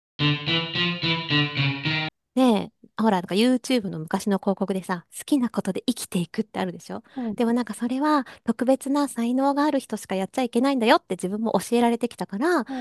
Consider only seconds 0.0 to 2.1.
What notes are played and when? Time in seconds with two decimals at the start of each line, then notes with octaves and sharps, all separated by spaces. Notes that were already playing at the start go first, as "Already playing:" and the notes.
0.20 D3
0.48 E3
0.75 F3
1.03 E3
1.30 D3
1.57 C#3
1.85 D#3